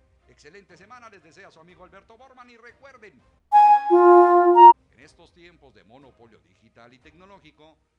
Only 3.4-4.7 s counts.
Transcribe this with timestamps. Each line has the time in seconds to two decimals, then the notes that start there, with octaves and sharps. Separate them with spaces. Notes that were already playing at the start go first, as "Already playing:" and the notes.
3.53 G#5
3.91 F4
4.55 A#5